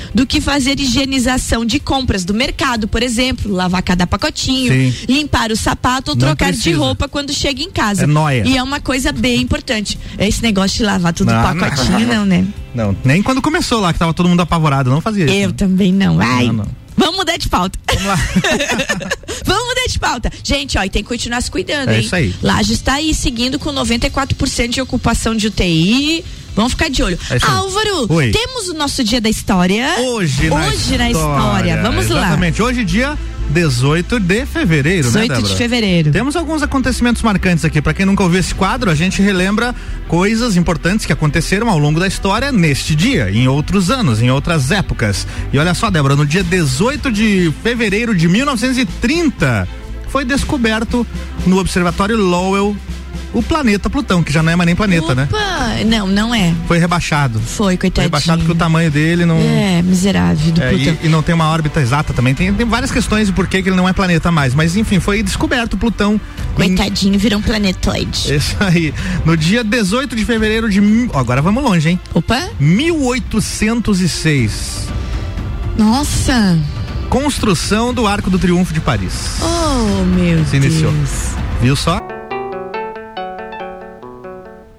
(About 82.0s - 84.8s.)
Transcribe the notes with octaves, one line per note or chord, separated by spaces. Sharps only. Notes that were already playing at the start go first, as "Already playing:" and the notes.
Already playing: C#2 F#4
A3
B2 G4
F#3
A3 A4
A3
F#3 F#5
A3
A5
F#3 G5
A3
B2
F#3
A3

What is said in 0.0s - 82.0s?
do que fazer higienização de compras do mercado, por exemplo, lavar cada pacotinho, Sim. limpar o sapato ou Não trocar precisa. de roupa quando chega em casa. É nóia. E é uma coisa bem importante. Esse negócio de lavar tudo não, pacotinho, não, não né? Não, nem quando começou lá, que tava todo mundo apavorado, não fazia isso. Eu né? também não. Ai. Não, não. Vamos mudar de pauta. Vamos lá. Vamos mudar de pauta. Gente, ó, e tem que continuar se cuidando, é hein? Isso aí. Laje está aí seguindo com 94% de ocupação de UTI. Vamos ficar de olho. É Álvaro, Oi. temos o nosso dia da história. Hoje, Hoje na, na história. Vamos lá. Exatamente. Hoje, dia 18 de fevereiro, 18 né, Débora? de fevereiro. Temos alguns acontecimentos marcantes aqui. Para quem nunca ouviu esse quadro, a gente relembra coisas importantes que aconteceram ao longo da história neste dia, em outros anos, em outras épocas. E olha só, Débora, no dia 18 de fevereiro de 1930, foi descoberto no Observatório Lowell o planeta Plutão, que já não é mais nem planeta, né? Opa, né? Não, não é. Foi rebaixado. Foi, coitadinho. Foi rebaixado porque o tamanho dele não. É, miserável do é, Plutão. E, e, não tem uma órbita exata também. Tem, tem várias questões de por que ele não é planeta mais. Mas enfim, foi descoberto Plutão. Coitadinho, em... virou um planetoide. Isso aí. No dia 18 de fevereiro de. Agora vamos longe, hein? Opa! 1806. Nossa! Construção do Arco do Triunfo de Paris. Oh, meu Se iniciou. Viu só?